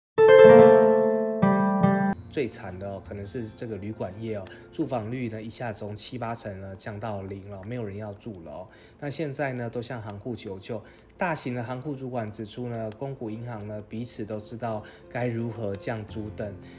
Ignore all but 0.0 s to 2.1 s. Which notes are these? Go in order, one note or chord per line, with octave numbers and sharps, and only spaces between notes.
A4
C5
A4
A3 A#3
A3
G3
G3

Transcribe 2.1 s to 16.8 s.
最惨的哦，可能是这个旅馆业哦，住房率呢一下从七八成呢降到零了，没有人要住了哦。那现在呢，都向行库求救。大型的行库主管指出呢，公股银行呢彼此都知道该如何降租等